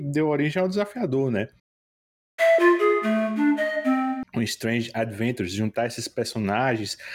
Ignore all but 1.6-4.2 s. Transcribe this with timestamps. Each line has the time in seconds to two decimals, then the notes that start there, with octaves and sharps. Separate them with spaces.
2.39 E5
2.59 F4
2.79 G#4
3.03 A3
3.36 D4
3.57 D#5
3.84 C4